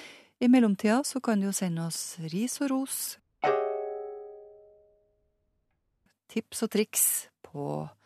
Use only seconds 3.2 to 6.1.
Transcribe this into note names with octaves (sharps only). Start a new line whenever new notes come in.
G4 G#4 C#5 D#5 E5 F#5